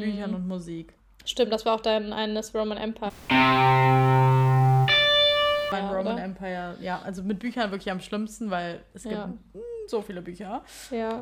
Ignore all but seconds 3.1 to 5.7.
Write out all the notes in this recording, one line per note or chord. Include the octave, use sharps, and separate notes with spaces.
C3
D5